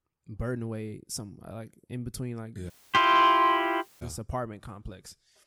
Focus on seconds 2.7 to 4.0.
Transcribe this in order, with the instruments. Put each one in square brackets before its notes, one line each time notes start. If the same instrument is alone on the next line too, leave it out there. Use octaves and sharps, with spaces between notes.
[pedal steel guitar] E4 F4 G4 [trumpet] C6